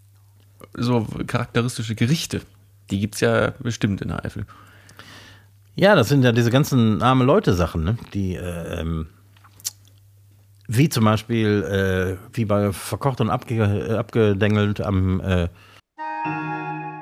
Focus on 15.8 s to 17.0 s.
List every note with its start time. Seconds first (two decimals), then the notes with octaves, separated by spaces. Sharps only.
15.98 D#4 G#5 A#5
16.25 D#3 F#4 F5 E7